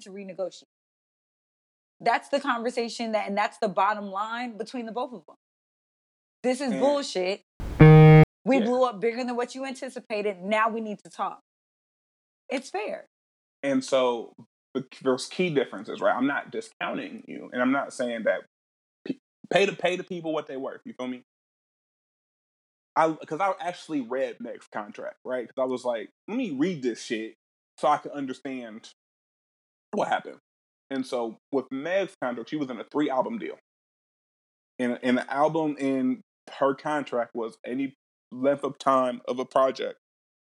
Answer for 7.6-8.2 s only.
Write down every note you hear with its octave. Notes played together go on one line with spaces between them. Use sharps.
D#3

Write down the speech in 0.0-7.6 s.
to renegotiate. that's the conversation that, and that's the bottom line between the both of them. This is And- bullshit.